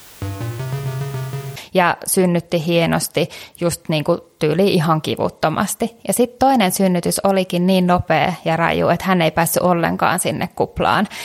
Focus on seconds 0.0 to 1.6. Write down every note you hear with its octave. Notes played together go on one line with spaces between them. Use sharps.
G2
A#2
C3
C#3
C3
C#3
C3
C#3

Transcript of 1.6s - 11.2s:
ja synnytti hienosti just niin kuin tyyli ihan kivuttomasti. Ja sitten toinen synnytys olikin niin nopea ja raju, että hän ei päässyt ollenkaan sinne kuplaan.